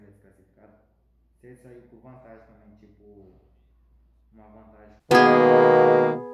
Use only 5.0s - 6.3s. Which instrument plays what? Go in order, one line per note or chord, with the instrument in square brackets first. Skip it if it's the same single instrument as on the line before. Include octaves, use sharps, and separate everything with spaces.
[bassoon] B2 [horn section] D#3 G#3 A#3 [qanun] B3 G#4